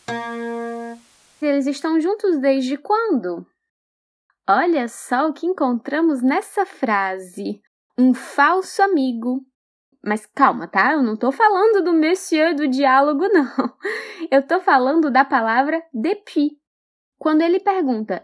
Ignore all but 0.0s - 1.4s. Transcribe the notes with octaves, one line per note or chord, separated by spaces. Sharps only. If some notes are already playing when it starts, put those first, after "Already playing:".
A#3